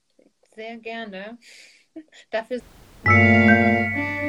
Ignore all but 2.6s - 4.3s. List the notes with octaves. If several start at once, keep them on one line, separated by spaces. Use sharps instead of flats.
G2 A#2 A3 F5 E6 B6 C#7
G6
D4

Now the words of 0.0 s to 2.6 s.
Sehr gerne. Dafür